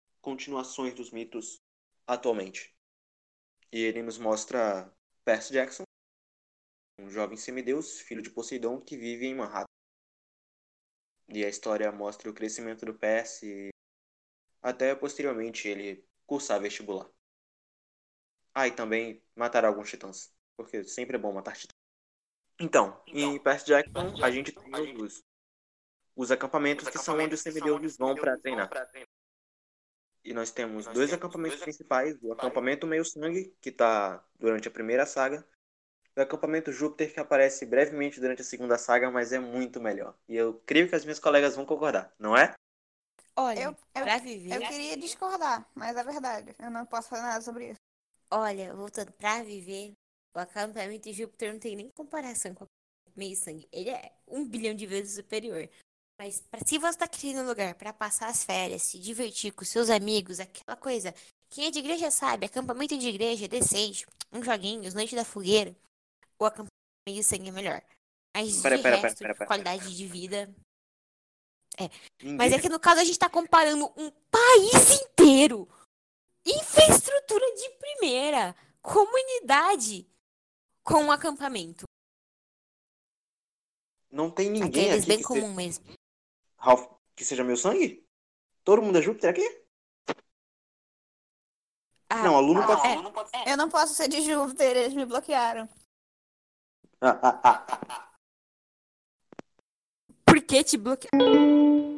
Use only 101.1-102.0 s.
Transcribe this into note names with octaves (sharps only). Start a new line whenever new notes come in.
C#4
B4
A4
D4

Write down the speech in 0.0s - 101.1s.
continuações dos mitos atualmente. E ele nos mostra Percy Jackson, um jovem semideus, filho de Poseidon, que vive em Manhattan. E a história mostra o crescimento do Percy até posteriormente ele cursar vestibular. Ah, e também matar alguns titãs, porque sempre é bom matar titãs. Então, então em Percy Jackson, a gente tem os, os acampamentos que são onde os semideuses vão para treinar. E nós temos nós dois temos acampamentos dois principais: o acampamento Meio Sangue, que está durante a primeira saga, e o acampamento Júpiter, que aparece brevemente durante a segunda saga, mas é muito melhor. E eu creio que as minhas colegas vão concordar, não é? Olha, Eu, eu, pra viver. eu queria discordar, mas é verdade. Eu não posso fazer nada sobre isso. Olha, voltando pra viver, o acampamento de Júpiter não tem nem comparação com o meio sangue. Ele é um bilhão de vezes superior. Mas pra, se você tá querendo um lugar pra passar as férias, se divertir com seus amigos, aquela coisa. Quem é de igreja sabe, acampamento de igreja, decente, uns joguinhos, noite da fogueira, o acampamento meio sangue é melhor. Mas Pera, de pera, resto, pera, de pera, qualidade de vida. Ninguém Mas é que no caso a gente tá comparando um país inteiro. Infraestrutura de primeira. Comunidade. Com um acampamento. Não tem ninguém Aqueles aqui bem comum seja, mesmo. Ralph, que seja meu sangue? Todo mundo é Júpiter aqui? Ah, não, aluno pode. é. Eu não posso ser de Júpiter, eles me bloquearam. Ah, ah, ah. que te bloqueia?